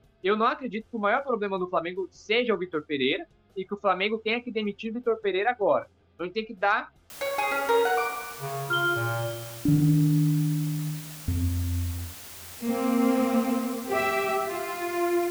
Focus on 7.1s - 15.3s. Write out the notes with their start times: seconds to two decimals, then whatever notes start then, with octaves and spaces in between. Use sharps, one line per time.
7.21 C#5
7.38 G#4
7.51 C#4
7.69 A#4
7.85 F#5
7.97 D6
8.40 C#3
8.70 F4 F6 G7
8.96 A#2
9.65 D#3 D4
11.28 F2
12.64 A#3 C4
13.88 G4 E5
14.49 F4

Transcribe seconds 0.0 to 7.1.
eu não acredito que o maior problema do Flamengo seja o Vitor Pereira e que o Flamengo tenha que demitir o Vitor Pereira agora. Então tem que dar,